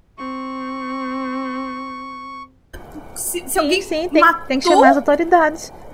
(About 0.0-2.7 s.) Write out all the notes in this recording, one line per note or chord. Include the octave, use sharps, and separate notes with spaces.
C4 C#6